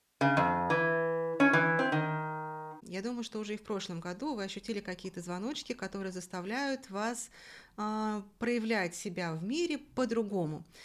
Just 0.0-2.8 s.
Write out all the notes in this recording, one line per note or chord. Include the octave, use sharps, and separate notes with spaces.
C#3
F2
E3
C#4
E3
C4
D#3